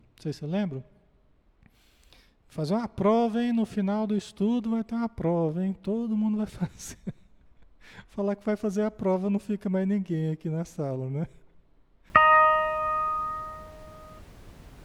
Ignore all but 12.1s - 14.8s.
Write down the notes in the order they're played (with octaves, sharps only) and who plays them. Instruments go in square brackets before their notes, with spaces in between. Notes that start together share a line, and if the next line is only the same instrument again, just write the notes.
[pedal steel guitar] D#5 A#5